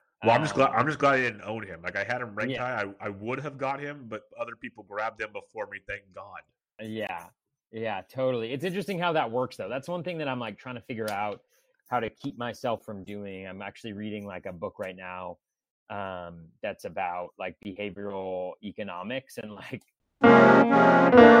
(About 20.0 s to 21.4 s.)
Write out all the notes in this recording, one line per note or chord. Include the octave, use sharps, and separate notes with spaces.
C3 F3 G#3 A#3 C#4
C3 F3 G#3 C#4
B3
E3 A3 A#3 D4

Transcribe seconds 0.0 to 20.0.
Well, I'm just glad I'm just glad I didn't own him. Like I had him ranked yeah. high. I, I would have got him, but other people grabbed him before me. Thank God. Yeah, yeah, totally. It's interesting how that works though. That's one thing that I'm like trying to figure out how to keep myself from doing. I'm actually reading like a book right now um that's about like behavioral economics and like